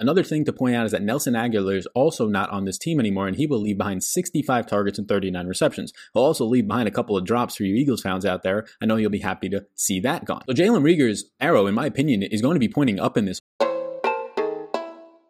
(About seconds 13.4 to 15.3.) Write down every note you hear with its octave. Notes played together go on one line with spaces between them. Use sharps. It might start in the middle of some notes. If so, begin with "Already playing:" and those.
E3 C5 C#5
A#4 C5 A5
D#3 G#4 A4
E4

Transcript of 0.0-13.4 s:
Another thing to point out is that Nelson Agholor is also not on this team anymore, and he will leave behind 65 targets and 39 receptions. He'll also leave behind a couple of drops for you Eagles fans out there. I know you'll be happy to see that gone. So Jalen Reagor's arrow, in my opinion, is going to be pointing up in this